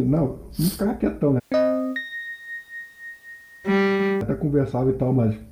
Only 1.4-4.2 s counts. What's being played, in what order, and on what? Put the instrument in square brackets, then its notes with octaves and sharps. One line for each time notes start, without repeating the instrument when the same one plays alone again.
[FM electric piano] C4 D#5
A#6
[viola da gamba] G3